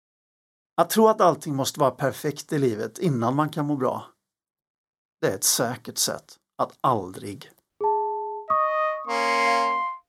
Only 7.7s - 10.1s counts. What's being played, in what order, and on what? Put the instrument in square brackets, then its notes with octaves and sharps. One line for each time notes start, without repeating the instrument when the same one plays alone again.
[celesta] G#4 A5
[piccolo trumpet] D#5 [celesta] C#6 D#6
[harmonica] A#3 C#4 [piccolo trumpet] C6
[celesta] F5